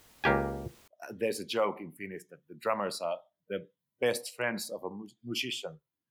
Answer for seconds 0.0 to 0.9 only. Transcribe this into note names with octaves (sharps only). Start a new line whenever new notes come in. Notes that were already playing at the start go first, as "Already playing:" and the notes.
C#2 A#3 G4 G#5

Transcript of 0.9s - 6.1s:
there's a joke in finnish that the drummers are the best friends of a mu- musician.